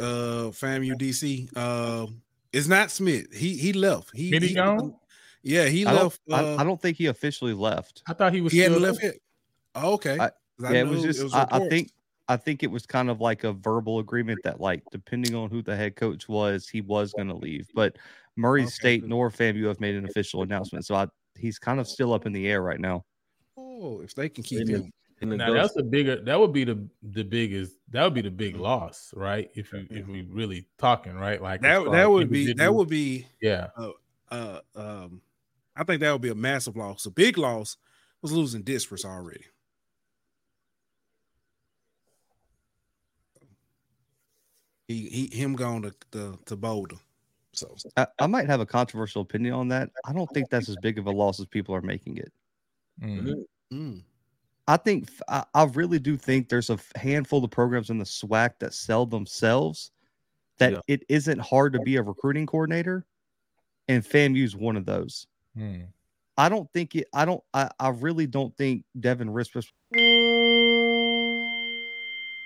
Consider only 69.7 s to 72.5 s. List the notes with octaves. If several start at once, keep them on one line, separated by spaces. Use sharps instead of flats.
A#3 C7 G7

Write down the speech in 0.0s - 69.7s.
uh FAMU DC. Um, it's not Smith. He he left. He, Did he he gone? Yeah, he I don't, left. I, uh, I don't think he officially left. I thought he was he hadn't still left yet. Oh, okay. I- I yeah, it was knew just. I, I think. I think it was kind of like a verbal agreement that, like, depending on who the head coach was, he was going to leave. But Murray Okay. State nor FAMU have made an official announcement, so I, he's kind of still up in the air right now. Oh, if they can keep In him. In the Now that's a bigger. That would be the the biggest. That would be the big loss, right? If you if we really talking, right? Like That that as would be that would be yeah. uh um I think that would be a massive loss. A big loss was losing Disperse already. He he him going to to, to Boulder. So I, I might have a controversial opinion on that. I don't think that's as big of a loss as people are making it. Mm. mm, I think I, I really do think there's a handful of programs in the SWAC that sell themselves that Yeah. it isn't hard to be a recruiting coordinator, and FAMU's one of those. Mm. I don't think it. I don't. I, I really don't think Devin Rispus